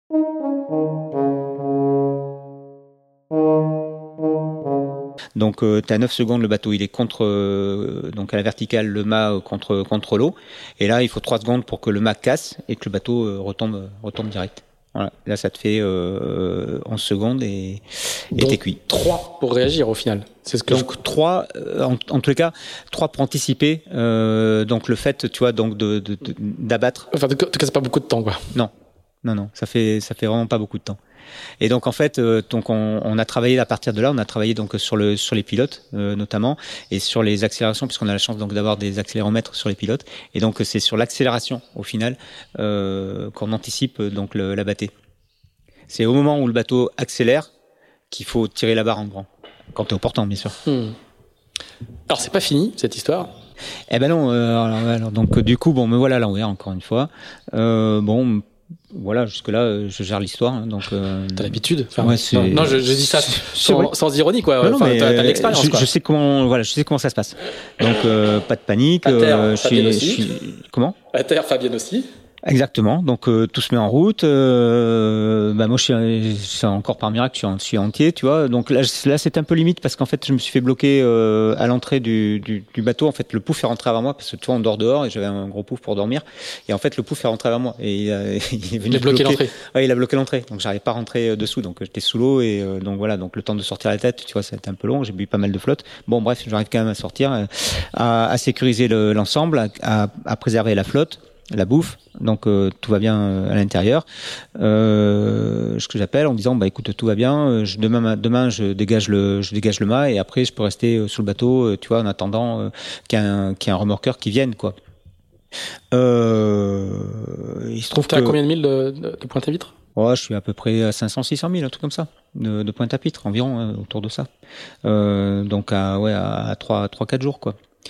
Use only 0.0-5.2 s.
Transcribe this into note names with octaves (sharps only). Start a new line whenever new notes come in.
D#4
C#4
D#3
C#3
C#3
D#3
D#3
C#3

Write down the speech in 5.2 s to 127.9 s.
donc euh, tu as 9 secondes, le bateau il est contre euh, donc à la verticale, le mât contre contre l'eau. Et là, il faut 3 secondes pour que le mât casse et que le bateau retombe retombe direct. Voilà. Là, ça te fait 11 secondes et t'es cuit. 3 pour réagir au final. C'est ce que donc 3 en, en, tous les cas 3 pour anticiper. donc le fait, tu vois, donc de d'abattre. enfin, en tout cas, c'est pas beaucoup de temps, quoi. Non, non, non, ça fait ça fait vraiment pas beaucoup de temps. Et donc en fait, euh, donc on, on, a travaillé à partir de là, on a travaillé donc sur le sur les pilotes euh, notamment et sur les accélérations puisqu'on a la chance donc d'avoir des accéléromètres sur les pilotes. Et donc c'est sur l'accélération au final euh, qu'on anticipe donc le, la battée. C'est au moment où le bateau accélère qu'il faut tirer la barre en grand. Quand tu es au portant, bien sûr. Hmm. Alors c'est pas fini cette histoire? Eh ben non. Alors, alors, donc du coup, bon, me voilà là, on encore une fois. bon, voilà, jusque-là, euh, je gère l'histoire. Hein, donc, euh... T'as l'habitude enfin, non, je, je, dis ça sans, sans, ironie, quoi. enfin, t'as, euh, l'expérience. Je, je, sais comment, voilà, je sais comment ça se passe. Donc, euh, pas de panique. À terre, je, suis, je suis, comment? À terre, Fabienne aussi. Exactement. Donc euh, tout se met en route. Euh, bah moi, je suis, encore par miracle, je suis, entier, tu vois. Donc là, là c'est un peu limite parce qu'en fait, je me suis fait bloquer euh, à l'entrée du, du, du, bateau. En fait, le pouf est rentré avant moi parce que tu vois, on dort dehors et j'avais un gros pouf pour dormir. Et en fait, le pouf est rentré avant moi et il, il est venu il a bloqué l'entrée. Ouais, il a bloqué l'entrée. Donc j'arrivais pas à rentrer dessous. Donc j'étais sous l'eau et donc voilà. Donc le temps de sortir la tête, tu vois, ça a été un peu long. J'ai bu pas mal de flotte. Bon, bref, j'arrive quand même à sortir, à, à sécuriser l'ensemble, à, à préserver la flotte la bouffe, donc euh, tout va bien euh, à l'intérieur. Euh, ce que j'appelle en disant bah écoute tout va bien, euh, je, demain demain je dégage le je dégage le mât et après je peux rester sous le bateau, tu vois, en attendant qu'il y ait un qu'il y ait un remorqueur qui vienne quoi. Euh, il se trouve que. à combien de milles de, de, de pointe à vitre? Je suis à peu près à 500 600 000 un truc comme ça de, de pointe à pitre environ hein, autour de ça. donc à ouais à 3 3 4 jours quoi.